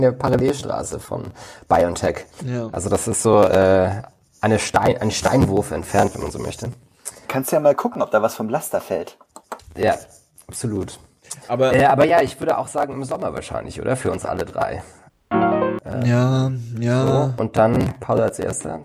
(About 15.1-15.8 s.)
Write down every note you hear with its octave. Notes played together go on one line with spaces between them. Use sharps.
A2 F#3 F5
F5
D#5
C5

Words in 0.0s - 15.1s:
der Parallelstraße von BioNTech. Ja. Also das ist so äh, eine Stein, ein Steinwurf entfernt, wenn man so möchte. Kannst ja mal gucken, ob da was vom Laster fällt. Ja, absolut. Aber Äh, aber ja, ich würde auch sagen im Sommer wahrscheinlich, oder? Für uns alle drei.